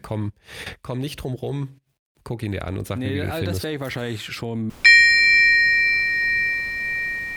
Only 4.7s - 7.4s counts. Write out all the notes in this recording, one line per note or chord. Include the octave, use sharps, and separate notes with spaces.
A#6 D7